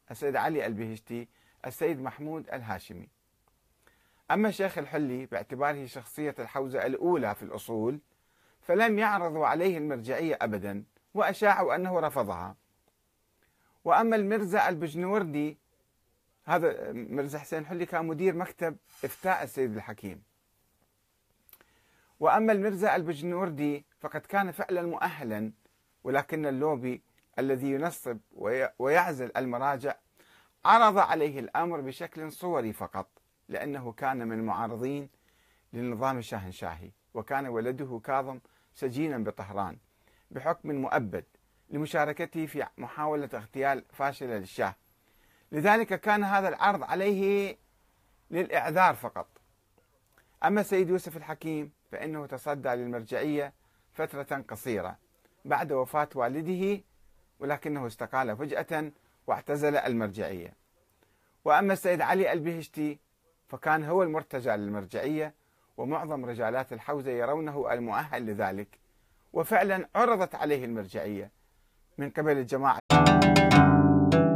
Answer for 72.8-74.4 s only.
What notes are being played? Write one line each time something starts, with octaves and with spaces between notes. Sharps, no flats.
E2 D3 D4
G3
G3
G3
F#2 D3 G3
E3